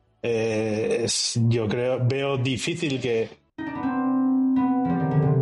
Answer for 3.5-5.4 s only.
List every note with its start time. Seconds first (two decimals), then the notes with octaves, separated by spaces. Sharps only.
3.58 D#4
3.66 D4
3.75 B3
3.83 C4
4.56 B3
4.85 F3 G3
5.00 D#3
5.11 D3
5.22 C3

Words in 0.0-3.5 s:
es, yo creo, veo difícil que